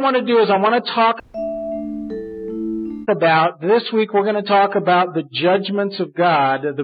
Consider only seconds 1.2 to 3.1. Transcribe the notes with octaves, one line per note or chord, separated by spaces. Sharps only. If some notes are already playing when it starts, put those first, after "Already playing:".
A3 D4 E5
A3 D4
G3 E4 A4
A3 E4
D4
A3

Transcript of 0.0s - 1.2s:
want to do is I want to talk